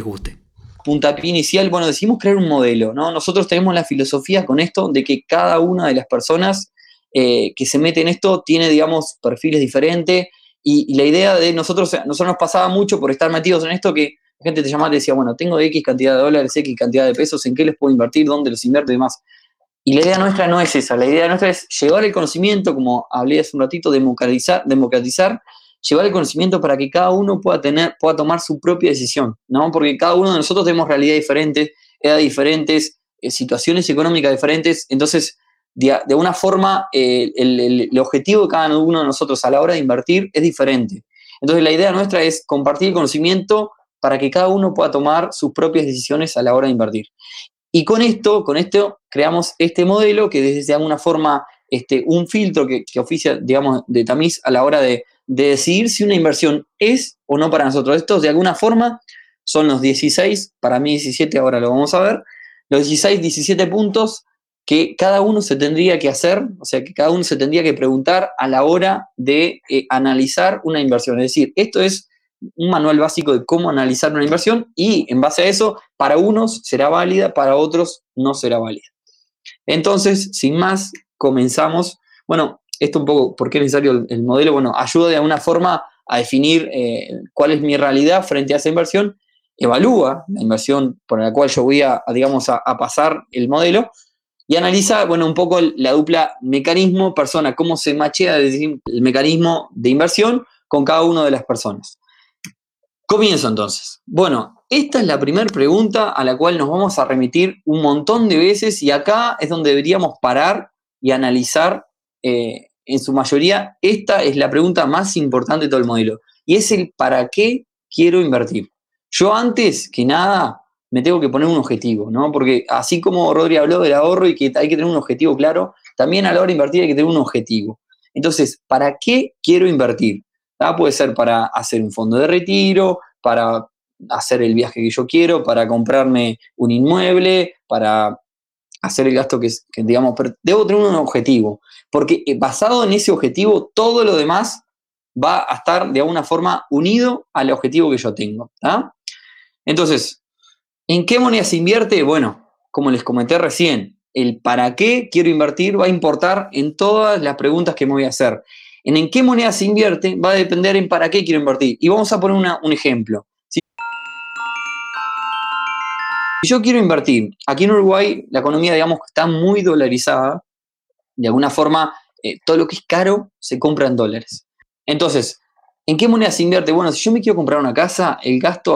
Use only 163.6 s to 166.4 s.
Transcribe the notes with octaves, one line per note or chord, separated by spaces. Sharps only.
A#5 F6 E7
F7
E7
A#5 D6 F6 E7
F7
D7
D7
A5 C6 E6 G6
E7
F7
G7
F7
C6 F6 E7
D7
C7
G6
A6
A#5 F6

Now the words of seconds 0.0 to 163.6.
guste puntapié inicial, bueno, decidimos crear un modelo, ¿no? Nosotros tenemos la filosofía con esto de que cada una de las personas eh, que se mete en esto tiene, digamos, perfiles diferentes y, la idea de nosotros, nosotros nos pasaba mucho por estar metidos en esto que la gente te llamaba y decía, bueno, tengo X cantidad de dólares, X cantidad de pesos, ¿en qué les puedo invertir? ¿Dónde los invierto y demás? Y la idea nuestra no es esa, la idea nuestra es llevar el conocimiento, como hablé hace un ratito, democratizar, democratizar llevar el conocimiento para que cada uno pueda tener, pueda tomar su propia decisión, ¿no? Porque cada uno de nosotros tenemos realidades diferentes, edades diferentes, eh, situaciones económicas diferentes, entonces de, de una forma eh, el, objetivo de cada uno de nosotros a la hora de invertir es diferente. Entonces la idea nuestra es compartir el conocimiento para que cada uno pueda tomar sus propias decisiones a la hora de invertir. Y con esto, con esto creamos este modelo que desde de alguna forma este, un filtro que, que oficia, digamos, de tamiz a la hora de, de decidir si una inversión es o no para nosotros. Estos de alguna forma son los 16, para mí 17, ahora lo vamos a ver, los 16, 17 puntos que cada uno se tendría que hacer, o sea, que cada uno se tendría que preguntar a la hora de eh, analizar una inversión. Es decir, esto es un manual básico de cómo analizar una inversión y en base a eso, para unos será válida, para otros no será válida. Entonces, sin más, comenzamos. Bueno, esto un poco, ¿por qué es necesario el, modelo? Bueno, ayuda de alguna forma a definir eh, cuál es mi realidad frente a esa inversión, evalúa la inversión por la cual yo voy a, digamos, a, pasar el modelo y analiza, bueno, un poco la dupla mecanismo, persona, cómo se machea el mecanismo de inversión con cada una de las personas. Comienzo entonces. Bueno, esta es la primera pregunta a la cual nos vamos a remitir un montón de veces y acá es donde deberíamos parar y analizar eh, en su mayoría, esta es la pregunta más importante de todo el modelo. Y es el para qué quiero invertir. Yo antes que nada me tengo que poner un objetivo, ¿no? Porque así como Rodri habló del ahorro y que hay que tener un objetivo claro, también a la hora de invertir hay que tener un objetivo. Entonces, ¿para qué quiero invertir? ¿Ah? Puede ser para hacer un fondo de retiro, para hacer el viaje que yo quiero, para comprarme un inmueble, para hacer el gasto que, que digamos, debo tener un objetivo porque eh, basado en ese objetivo, todo lo demás va a estar de alguna forma unido al objetivo que yo tengo. Entonces, ¿en qué moneda se invierte? Bueno, como les comenté recién, el para qué quiero invertir va a importar en todas las preguntas que me voy a hacer. En en qué moneda se invierte va a depender en para qué quiero invertir. Y vamos a poner un ejemplo. Si